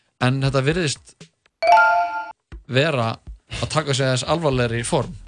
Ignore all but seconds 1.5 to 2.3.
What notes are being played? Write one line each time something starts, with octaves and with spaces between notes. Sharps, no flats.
E5 F5 A5 F6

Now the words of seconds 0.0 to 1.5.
en þetta virðist